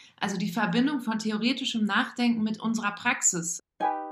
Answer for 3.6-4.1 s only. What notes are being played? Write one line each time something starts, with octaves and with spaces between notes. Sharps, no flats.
D#4 G4 B4 G#5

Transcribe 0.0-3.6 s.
Also die Verbindung von theoretischem Nachdenken mit unserer Praxis.